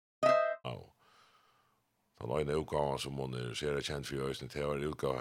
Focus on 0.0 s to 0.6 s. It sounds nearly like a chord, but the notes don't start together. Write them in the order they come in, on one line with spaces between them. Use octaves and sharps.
D#5 E5 C5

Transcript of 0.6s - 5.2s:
Og den øyne utgången som hon er särskilt känd för i Östnet, det var en utgave